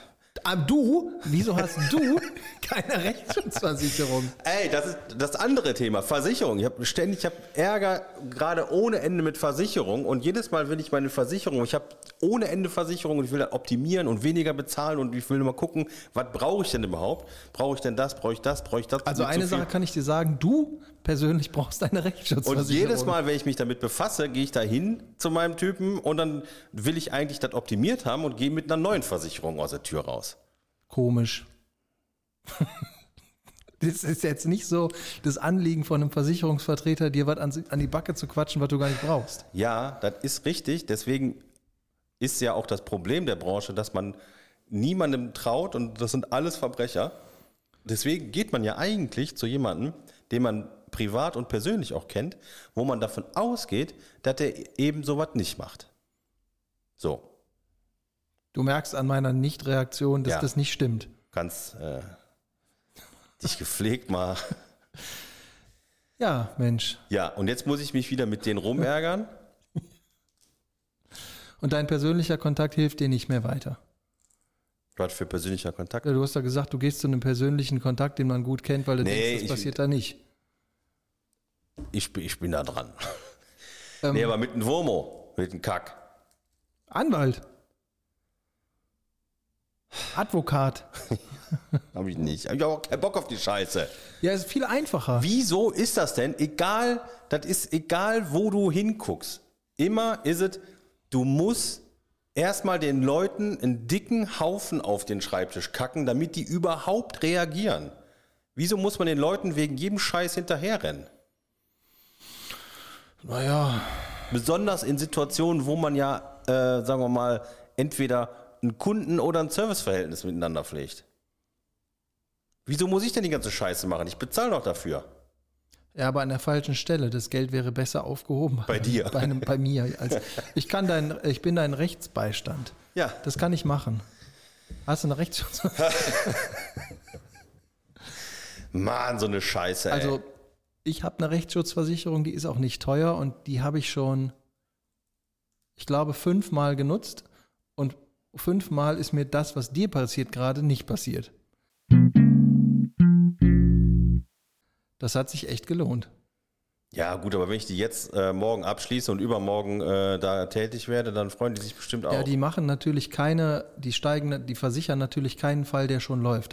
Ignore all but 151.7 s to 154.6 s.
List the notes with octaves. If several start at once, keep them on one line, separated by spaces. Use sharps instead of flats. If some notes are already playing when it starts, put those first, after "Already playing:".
B2 F3 B3
C#3 G#3 A#3 C#4
F3
B1 F3 C#4